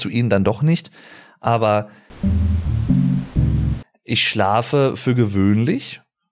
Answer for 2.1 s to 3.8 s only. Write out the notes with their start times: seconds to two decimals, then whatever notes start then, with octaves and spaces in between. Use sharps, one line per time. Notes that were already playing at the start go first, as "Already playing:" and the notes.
2.23 E2 G#2 G3
2.65 D2 A2
2.89 C#3 F#3 B3 C4
3.36 C#2 A2 C3 D#3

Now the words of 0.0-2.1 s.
zu ihnen dann doch nicht. Aber